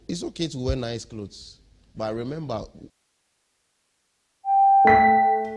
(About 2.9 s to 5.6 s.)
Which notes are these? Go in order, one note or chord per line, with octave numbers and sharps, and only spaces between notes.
G5
A3 B6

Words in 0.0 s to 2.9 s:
it's okay to wear nice clothes. But remember,